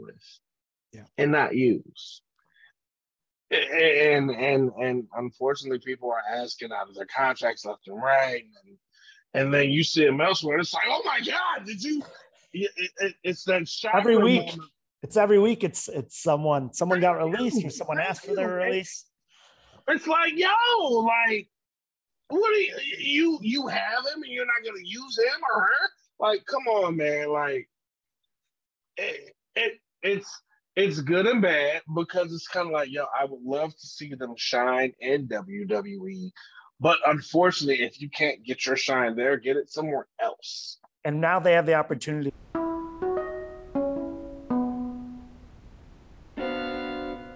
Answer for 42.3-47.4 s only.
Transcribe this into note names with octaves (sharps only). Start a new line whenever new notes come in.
E4
F#4
D#5
C#4
E4
B3
B3 D4 F#4 C5 F5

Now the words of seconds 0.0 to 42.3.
with, Yeah. and not use. And and and unfortunately, people are asking out of their contracts left and right, and and then you see them elsewhere. It's like, oh my god, did you? It, it, it's that shocker Every week. moment. it's every week. It's it's someone someone got released or someone asked for their release. It's like, yo, like, what you you you have him and you're not gonna use him or her? Like, come on, man. Like, it, it it's it's good and bad because it's kind of like, yo, I would love to see them shine in WWE, but unfortunately, if you can't get your shine there, get it somewhere else. And now they have the opportunity